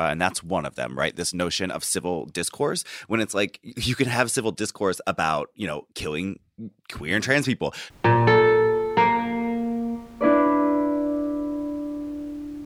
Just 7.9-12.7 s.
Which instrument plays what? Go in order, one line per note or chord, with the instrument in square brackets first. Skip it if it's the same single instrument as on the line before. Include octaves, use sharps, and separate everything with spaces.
[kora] A#2
A4
A#3
[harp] D4 E4 B4 D5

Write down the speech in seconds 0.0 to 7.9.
and that's one of them, right? This notion of civil discourse, when it's like you can have civil discourse about, you know, killing queer and trans people.